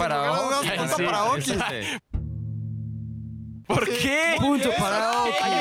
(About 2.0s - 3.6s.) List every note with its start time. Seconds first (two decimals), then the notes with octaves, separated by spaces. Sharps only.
2.13 D#2 A2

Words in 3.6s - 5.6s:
¿Por qué? Punto para Aoki.